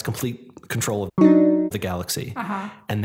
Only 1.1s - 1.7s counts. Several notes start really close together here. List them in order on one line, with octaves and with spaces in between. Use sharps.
F#3 D#4 D4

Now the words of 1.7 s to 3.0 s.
the galaxy, and